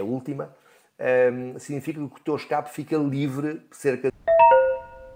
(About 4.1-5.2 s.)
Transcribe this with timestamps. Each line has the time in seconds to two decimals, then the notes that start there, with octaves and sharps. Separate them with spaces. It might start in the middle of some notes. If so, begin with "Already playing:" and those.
4.28 E5
4.39 A#5
4.51 C5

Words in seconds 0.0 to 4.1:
última, um, ehm, significa que o teu escape fica livre cerca